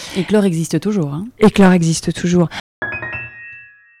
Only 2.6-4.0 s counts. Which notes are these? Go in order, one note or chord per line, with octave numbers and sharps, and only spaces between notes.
G#6
D#7
A#6
E7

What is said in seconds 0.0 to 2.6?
Et Clore existe toujours. Hein? Éclair existe toujours.